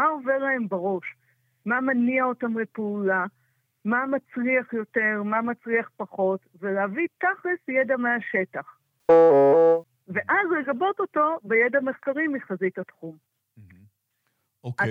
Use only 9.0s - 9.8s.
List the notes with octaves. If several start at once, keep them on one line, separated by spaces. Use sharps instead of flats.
E3
C#3
E3